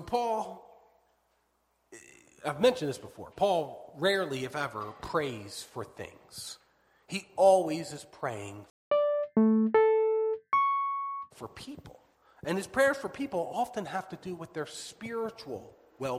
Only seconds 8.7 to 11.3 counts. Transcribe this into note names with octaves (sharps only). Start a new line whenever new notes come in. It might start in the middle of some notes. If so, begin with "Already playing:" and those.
D5
A3
A4
C#6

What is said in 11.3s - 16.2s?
for people. And his prayers for people often have to do with their spiritual well